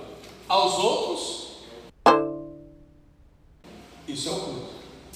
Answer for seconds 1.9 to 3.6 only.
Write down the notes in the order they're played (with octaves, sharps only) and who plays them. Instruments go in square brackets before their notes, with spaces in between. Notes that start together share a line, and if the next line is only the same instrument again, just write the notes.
[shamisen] D3 E4 C5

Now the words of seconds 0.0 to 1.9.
Aos outros,